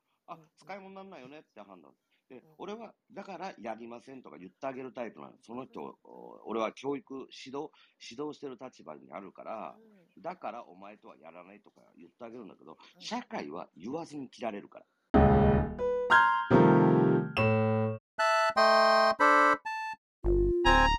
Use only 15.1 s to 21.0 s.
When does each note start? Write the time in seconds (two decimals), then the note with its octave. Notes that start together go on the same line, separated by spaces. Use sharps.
15.14 D#1 C#2 G#3 D#5
15.79 B4
16.10 A#5 C6 F6 G6 G#6
16.50 C3 D#3 F3 G3 A3 A#4
17.37 A2 E7
18.19 E5 A5 F#6
18.57 A3 D#5 G5 C6
19.20 D4 A4 C5 B5
19.66 A5
20.24 G1 F4
20.65 D1 C4 G#5 A#5